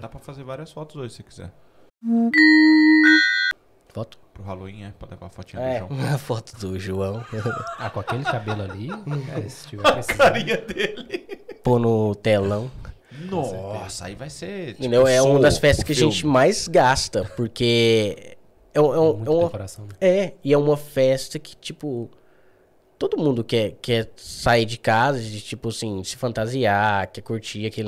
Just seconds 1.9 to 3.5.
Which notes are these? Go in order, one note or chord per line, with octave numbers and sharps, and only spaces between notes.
A#3
D#4 A#6 B6
F#6 G6 A#6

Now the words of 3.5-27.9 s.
Foto? Pro Halloween, é, pra levar a fotinha É, do João. a foto do João. Ah, com aquele cabelo ali, é, se tiver precisando. dele. Pôr no telão. Nossa, aí vai ser. tipo, Entendeu? É uma das festas que a gente mais gasta, porque é, um- é um- é uma decoração, né? É, e é uma festa que, tipo, todo mundo quer, quer sair de casa, de, tipo assim, se fantasiar, quer curtir aquele